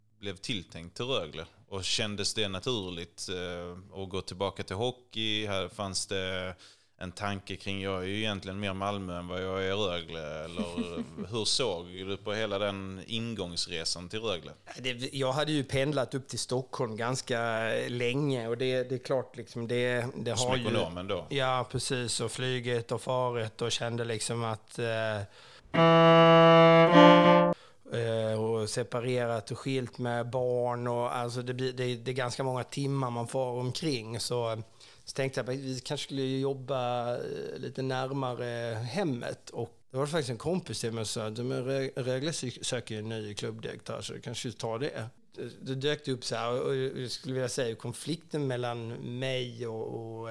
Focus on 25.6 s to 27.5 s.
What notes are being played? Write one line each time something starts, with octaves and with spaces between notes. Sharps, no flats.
E3
F3 D4